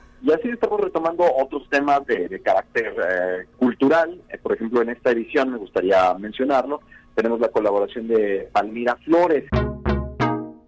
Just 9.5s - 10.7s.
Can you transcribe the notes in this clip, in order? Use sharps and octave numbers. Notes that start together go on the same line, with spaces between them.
C#2 B2 G#3
C#2 B2 G#3
B2 A#3 D#4 G#4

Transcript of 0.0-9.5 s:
Y así estamos retomando otros temas de, carácter eh, cultural. Eh, por ejemplo, en esta edición me gustaría mencionarlo. Tenemos la colaboración de Palmira Flores.